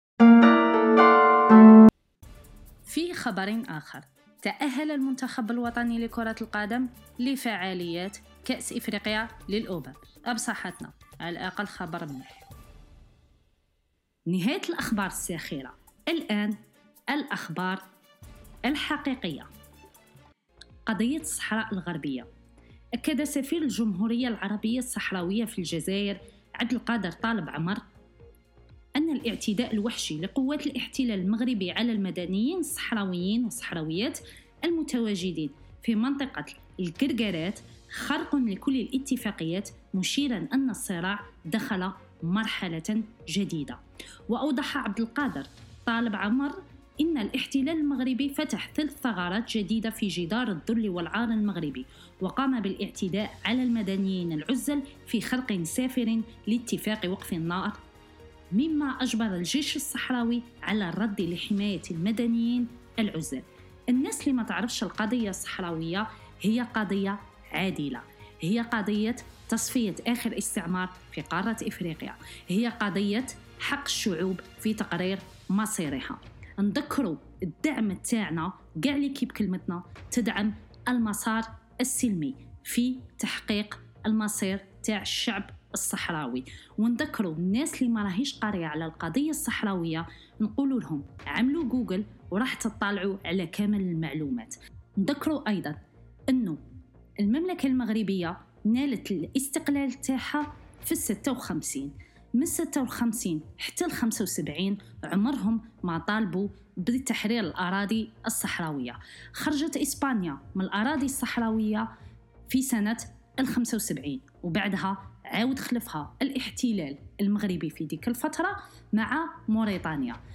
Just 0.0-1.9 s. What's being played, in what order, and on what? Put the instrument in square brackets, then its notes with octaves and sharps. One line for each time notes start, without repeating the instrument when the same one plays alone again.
[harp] A#3 F5
E4 D5 A#5 F#6
A4
D5 F5 F#5 C6
A3 F#4 A4 E5